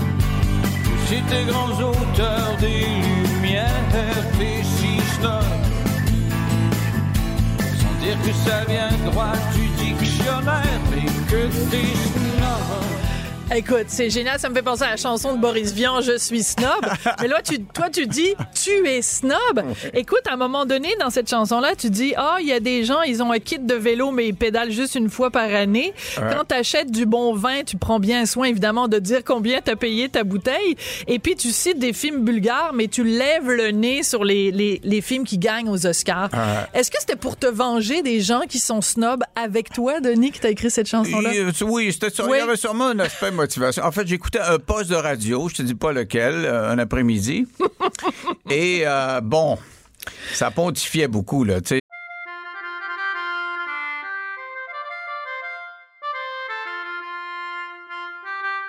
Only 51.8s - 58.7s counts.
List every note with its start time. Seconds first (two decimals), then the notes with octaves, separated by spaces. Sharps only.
51.92 F5
52.09 F5
52.26 F4
52.44 F4
52.54 G4
52.62 F4
52.80 G4
52.88 F4
52.97 G4
53.14 F4
53.58 F4
53.67 D4
54.03 G4
54.37 C5
54.55 C5
54.68 F5
54.73 D5
54.84 D5
54.90 F5
55.08 D5
55.26 C5
55.43 F5
56.03 D5
56.14 C5
56.49 A4
56.66 F4
56.84 F4
57.01 F4
57.89 F4
58.25 G4
58.42 G4